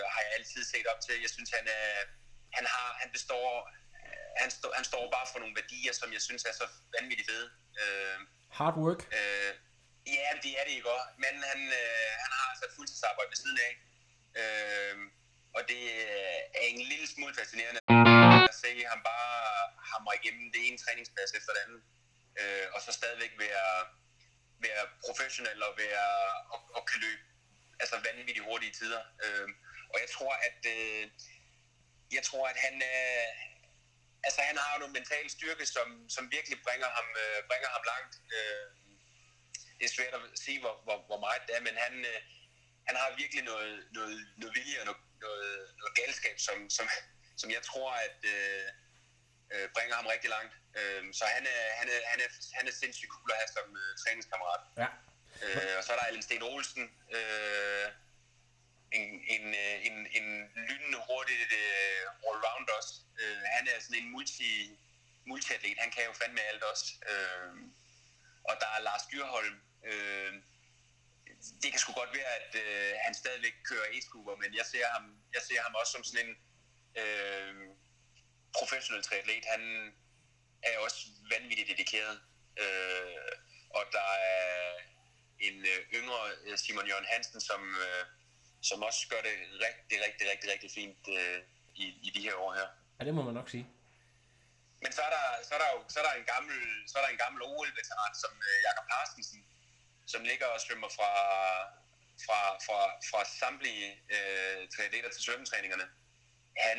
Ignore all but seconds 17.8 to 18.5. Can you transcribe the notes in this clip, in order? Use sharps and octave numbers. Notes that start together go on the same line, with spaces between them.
A#2
A#2 F4
F3
F#4